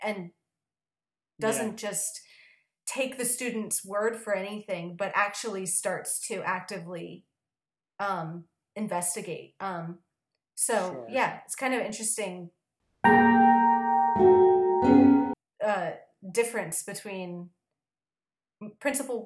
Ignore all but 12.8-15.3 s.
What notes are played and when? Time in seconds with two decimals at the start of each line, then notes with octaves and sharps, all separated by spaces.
13.04 A#3 G#4 A4 G5 A#5
14.16 A3 F#4
14.82 B3 C#4 G#4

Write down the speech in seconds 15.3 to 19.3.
uh, difference between Principal